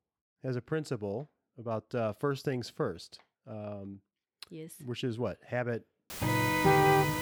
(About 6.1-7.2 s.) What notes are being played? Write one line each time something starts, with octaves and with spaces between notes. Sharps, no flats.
F#1 A#2 D#4 B4
G#1 E2 B2 D3 G4